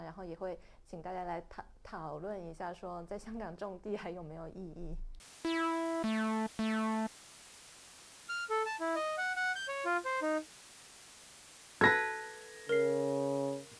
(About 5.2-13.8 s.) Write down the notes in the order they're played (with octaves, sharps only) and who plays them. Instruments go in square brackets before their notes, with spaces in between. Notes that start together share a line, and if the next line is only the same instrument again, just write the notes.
[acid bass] E4
A3
A3
[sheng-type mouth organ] F6
A4
A5
E4
D#5
F#5
F#5
G6
C#5
F4
C5
D#4
[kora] A4 B4 [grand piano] G#6 A#6
[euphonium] C#3 [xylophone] A#4 C7